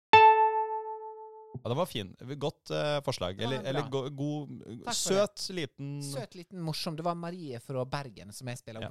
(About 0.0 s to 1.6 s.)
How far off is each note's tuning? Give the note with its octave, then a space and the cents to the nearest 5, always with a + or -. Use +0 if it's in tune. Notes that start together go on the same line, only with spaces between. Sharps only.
A4 -15 A5 +0